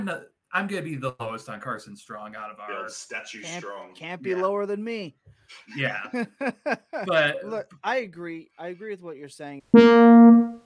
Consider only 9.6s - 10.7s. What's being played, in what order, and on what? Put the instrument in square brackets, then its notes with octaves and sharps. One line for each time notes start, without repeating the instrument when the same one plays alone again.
[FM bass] A#3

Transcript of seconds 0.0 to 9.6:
not i'm gonna be the lowest on carson strong out of our old statue Can't- strong. Can't be Yeah. lower than me. yeah but Look, I agree. I agree with what you're saying.